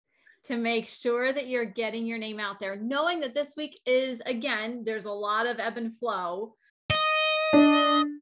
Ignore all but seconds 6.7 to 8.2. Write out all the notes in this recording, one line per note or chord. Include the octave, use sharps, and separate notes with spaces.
D#5
D4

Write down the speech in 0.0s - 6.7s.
to make sure that you're getting your name out there knowing that this week is again there's a lot of ebb and flow.